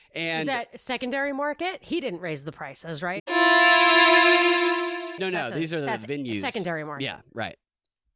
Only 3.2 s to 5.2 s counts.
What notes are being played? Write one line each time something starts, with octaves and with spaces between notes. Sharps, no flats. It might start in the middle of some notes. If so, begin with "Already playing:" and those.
E4 F4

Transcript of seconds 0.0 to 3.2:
And Is that secondary market? He didn't raise the prices, right?